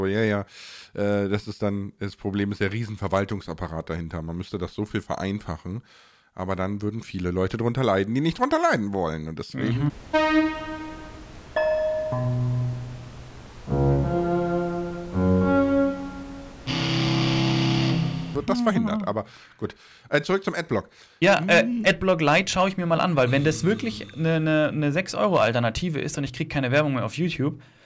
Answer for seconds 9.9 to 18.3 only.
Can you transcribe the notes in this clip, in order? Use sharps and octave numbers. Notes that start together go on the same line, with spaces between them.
D#4
D#5 A#5
B2
C#2
F3
F#2
C#4
C3 E3